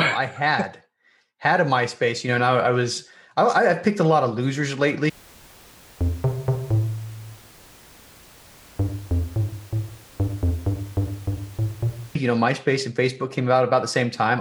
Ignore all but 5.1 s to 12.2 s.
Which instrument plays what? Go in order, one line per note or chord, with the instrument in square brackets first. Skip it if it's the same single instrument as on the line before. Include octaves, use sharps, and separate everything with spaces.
[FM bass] F2
C3
C3
A2
G2
F2
A2
G2
A2
G2
F2
G2
G2
G2
A2
A#2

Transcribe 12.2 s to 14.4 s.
You know, MySpace and Facebook came out about the same time.